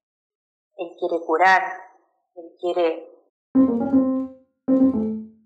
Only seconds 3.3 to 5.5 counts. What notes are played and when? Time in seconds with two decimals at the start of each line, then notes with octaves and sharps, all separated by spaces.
3.55 C4
3.68 A#3
3.80 C#4
3.93 C4
4.68 C4
4.80 C4
4.93 A3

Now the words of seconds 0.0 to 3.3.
Él quiere curar, Él quiere